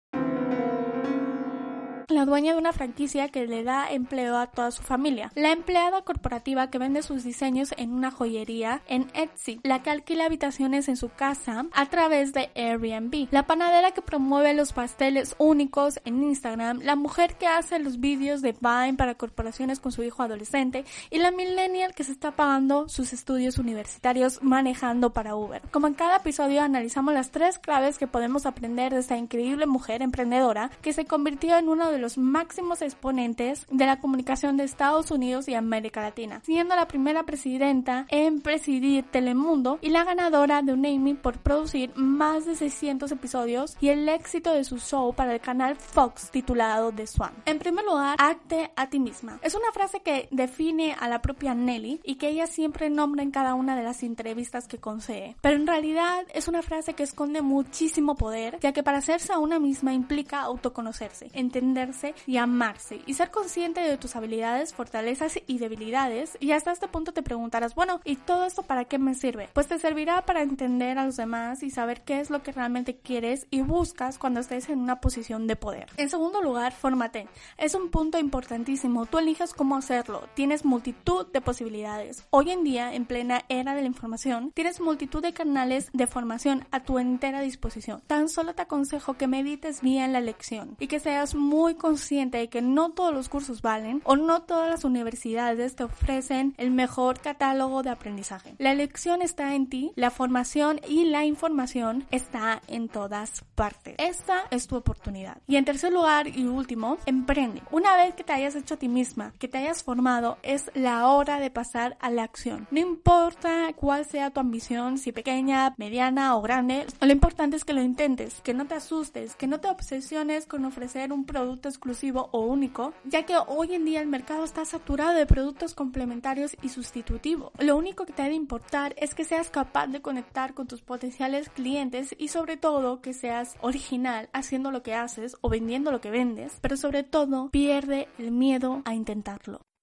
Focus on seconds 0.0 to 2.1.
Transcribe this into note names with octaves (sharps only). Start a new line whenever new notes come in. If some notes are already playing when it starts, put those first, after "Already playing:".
D2 C#3 E3 C4
B3
B3
A#3
C4
C#4